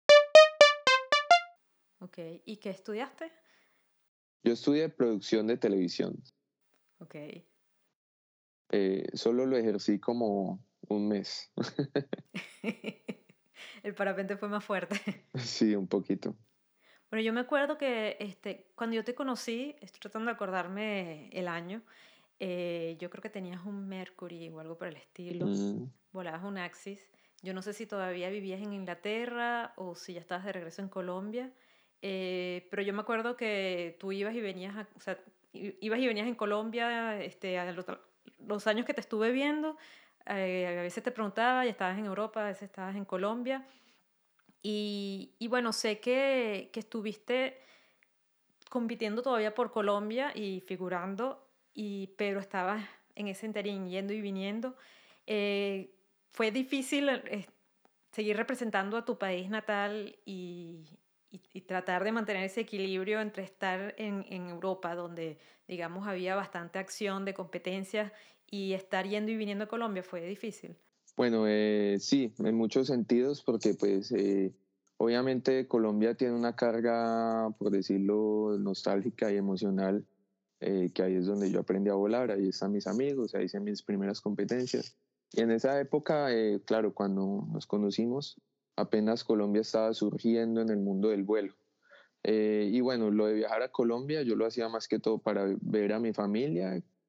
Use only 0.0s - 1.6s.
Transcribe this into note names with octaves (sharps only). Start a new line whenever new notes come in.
D5
D#5
D5
C5
D5
F5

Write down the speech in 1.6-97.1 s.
Ok, ¿y qué estudiaste? Yo estudié producción de televisión. Ok. solo lo ejercí como un mes. el parapente fue más fuerte. Sí, un poquito. Bueno, yo me acuerdo que este, cuando yo te conocí, estoy tratando de acordarme el año, eh, yo creo que tenías un Mercury o algo por el estilo, mm. volabas un Axis. Yo no sé si todavía vivías en Inglaterra o si ya estabas de regreso en Colombia, eh, pero yo me acuerdo que tú ibas y venías, o sea, ibas y venías en Colombia este, a los, los años que te estuve viendo, eh, a veces te preguntaba, ya estabas en Europa, a veces estabas en Colombia. Y, y bueno, sé que, que, estuviste compitiendo todavía por Colombia y figurando, y, pero estabas en ese interín yendo y viniendo. Eh, fue difícil eh, seguir representando a tu país natal y, y, tratar de mantener ese equilibrio entre estar en, en, Europa, donde, digamos, había bastante acción de competencias, y estar yendo y viniendo a Colombia fue difícil. Bueno, eh, sí, en muchos sentidos, porque pues eh, obviamente Colombia tiene una carga, por decirlo, nostálgica y emocional, eh, que ahí es donde yo aprendí a volar, ahí están mis amigos, ahí hice mis primeras competencias. Y en esa época, claro, cuando nos conocimos, apenas Colombia estaba surgiendo en el mundo del vuelo. y bueno, lo de viajar a Colombia yo lo hacía más que todo para ver a mi familia,